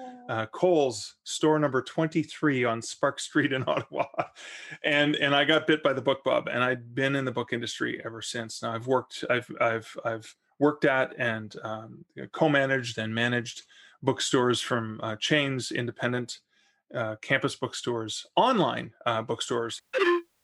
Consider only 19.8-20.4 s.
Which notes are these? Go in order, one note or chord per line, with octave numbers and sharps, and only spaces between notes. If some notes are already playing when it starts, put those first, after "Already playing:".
C5
G4
F4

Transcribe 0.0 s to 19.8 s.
uh, Coles store number 23 on Sparks Street in Ottawa. And and I got bit by the book bug and I've been in the book industry ever since. Now I've worked I've I've I've worked at and um, co-managed and managed bookstores from uh, chains, independent uh, campus bookstores, online uh, bookstores.